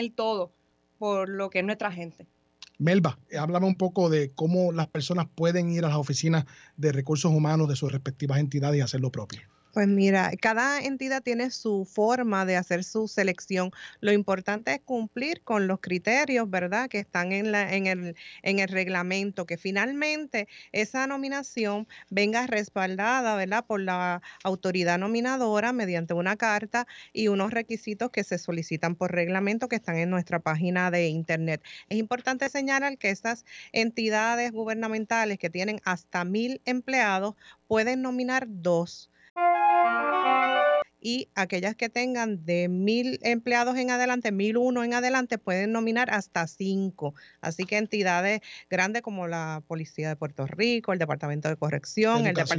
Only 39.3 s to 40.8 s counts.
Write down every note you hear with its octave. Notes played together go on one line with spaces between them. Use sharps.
F4
G#5
F4
A#3
D4
F#4
C4
F#5
D5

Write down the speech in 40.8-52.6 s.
y aquellas que tengan de mil empleados en adelante, mil uno en adelante, pueden nominar hasta cinco. Así que entidades grandes como la Policía de Puerto Rico, el Departamento de Corrección, el Educación.